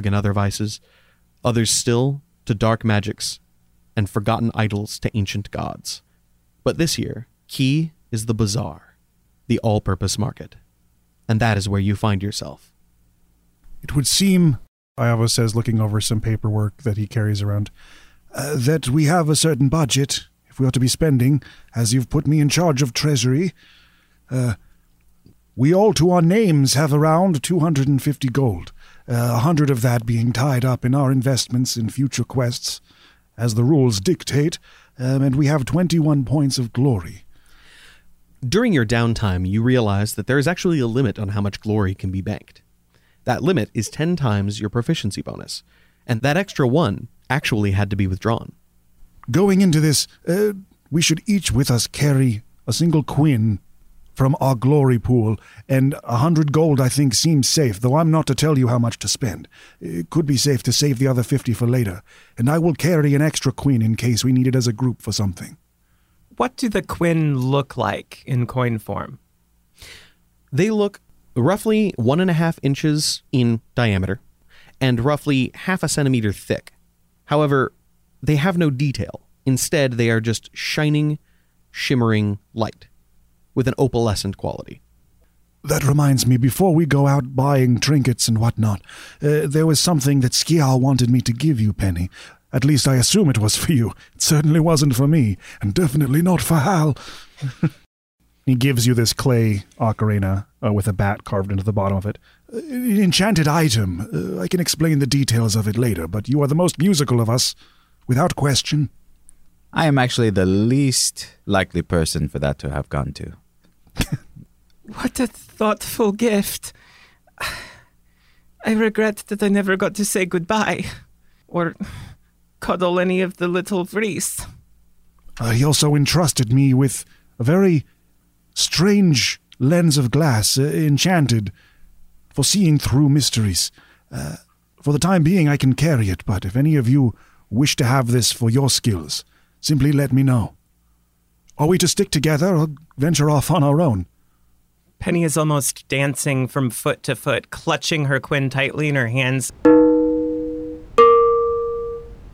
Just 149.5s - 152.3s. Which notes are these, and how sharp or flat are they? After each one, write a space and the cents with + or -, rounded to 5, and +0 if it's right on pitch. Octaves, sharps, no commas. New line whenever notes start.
D#4 +0 B4 -35
A#4 +0 D6 +0